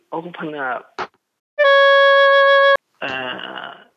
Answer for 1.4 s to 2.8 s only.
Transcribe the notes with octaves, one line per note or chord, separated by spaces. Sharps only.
D5
C#5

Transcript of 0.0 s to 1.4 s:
open up